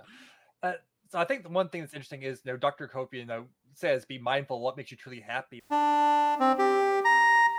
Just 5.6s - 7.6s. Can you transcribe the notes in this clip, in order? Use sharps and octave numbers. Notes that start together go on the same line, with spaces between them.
D4
C4
G4
A#5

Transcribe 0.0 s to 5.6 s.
uh, so I think the one thing that's interesting is, you know, Dr. Akopian you know, says be mindful of what makes you truly happy.